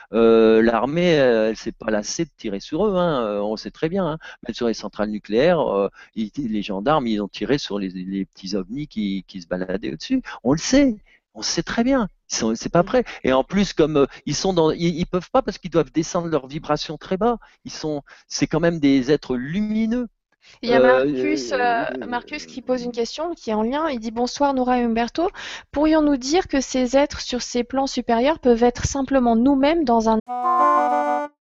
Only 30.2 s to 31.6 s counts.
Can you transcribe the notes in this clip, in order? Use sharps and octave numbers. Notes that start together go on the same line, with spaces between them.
B3
F4
D4
B3
D4
B3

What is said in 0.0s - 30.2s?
euh, l'armée, elle s'est pas lassée de tirer sur eux. Hein. Euh, on sait très bien. Hein. Même sur les centrales nucléaires, euh, les gendarmes, ils ont tiré sur les, petits ovnis qui se baladaient au-dessus. On le sait. On sait très bien. C'est pas prêt. Et en plus, comme euh, ils sont dans, ils, peuvent pas parce qu'ils doivent descendre leur vibration très bas. Ils sont, c'est quand même des êtres lumineux. Il y a euh, Marcus, euh, Marcus qui pose une question qui est en lien. Il dit bonsoir Nora et Umberto. Pourrions-nous dire que ces êtres sur ces plans supérieurs peuvent être simplement nous-mêmes dans un